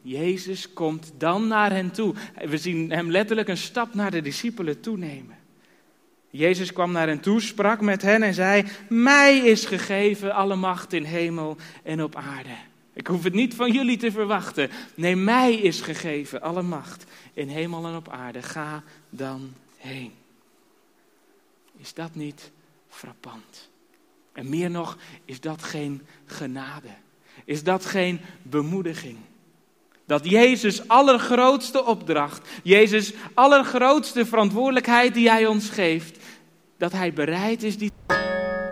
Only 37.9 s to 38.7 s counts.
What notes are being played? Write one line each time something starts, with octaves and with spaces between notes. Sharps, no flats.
F#3 G#3 C#5 D#6 G#6 A6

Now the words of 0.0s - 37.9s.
Jezus komt dan naar hen toe. We zien hem letterlijk een stap naar de discipelen toenemen. Jezus kwam naar hen toe, sprak met hen en zei: Mij is gegeven alle macht in hemel en op aarde. Ik hoef het niet van jullie te verwachten. Nee, mij is gegeven alle macht in hemel en op aarde. Ga dan heen. Is dat niet frappant? En meer nog, is dat geen genade? Is dat geen bemoediging? Dat Jezus allergrootste opdracht, Jezus allergrootste verantwoordelijkheid die Hij ons geeft, dat Hij bereid is die